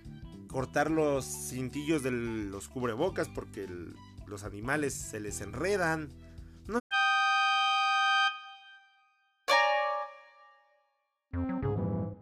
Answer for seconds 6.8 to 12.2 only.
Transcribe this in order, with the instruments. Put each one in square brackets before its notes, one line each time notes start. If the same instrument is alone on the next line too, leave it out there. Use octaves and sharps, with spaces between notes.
[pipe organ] G5 D#6 G6
[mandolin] C#5 D5 G#5 A#5
[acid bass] F2 [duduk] C4
[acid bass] F#3
[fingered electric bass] C2 C#3 [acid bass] G#2 [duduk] G#4
[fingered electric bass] F2 A#2 G3 [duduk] E3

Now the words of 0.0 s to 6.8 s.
cortar los cintillos de los cubrebocas porque los animales se les enredan. No